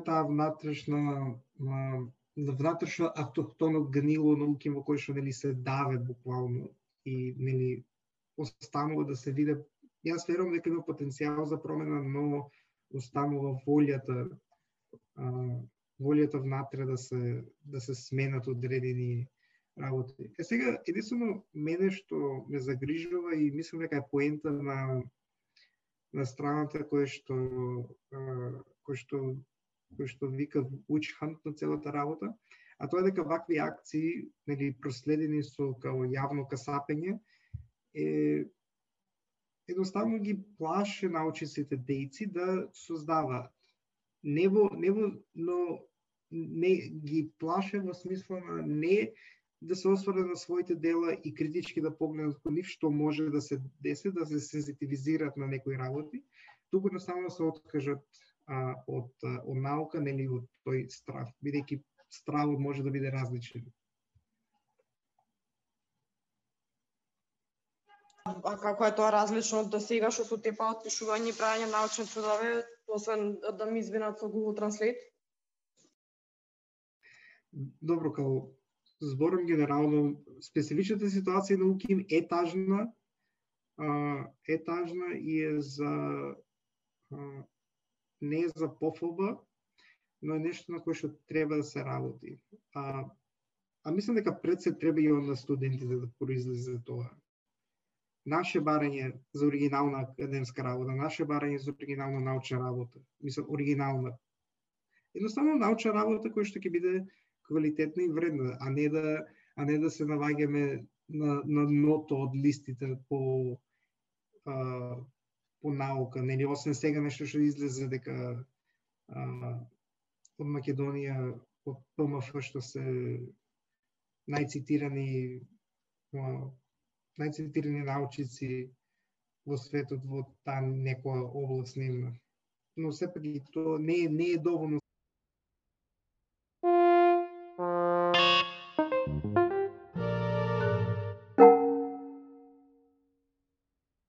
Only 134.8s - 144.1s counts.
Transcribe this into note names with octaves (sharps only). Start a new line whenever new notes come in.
F4
F3
F4 C#5
D#4
C5
D2
G#2
F4
G4
A#2 F3 A4 A#4 D5
G#2 G#4 F#6
C#4 A#4 F#5 A5